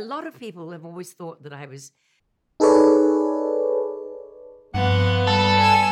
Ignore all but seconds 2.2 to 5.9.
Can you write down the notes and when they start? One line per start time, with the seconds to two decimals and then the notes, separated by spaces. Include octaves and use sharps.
2.60 D#4 G#4 A4 B4 C#5 D5
4.74 G2 F3 A#3 B3 F#5
5.27 G3 A4
5.59 G#5 E6